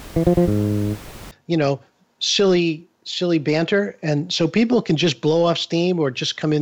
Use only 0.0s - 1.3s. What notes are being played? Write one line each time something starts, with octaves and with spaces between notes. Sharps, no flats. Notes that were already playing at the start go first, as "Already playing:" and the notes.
E3
F3
F3
G#2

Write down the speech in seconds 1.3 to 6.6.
you know, silly silly banter and so people can just blow off steam or just come in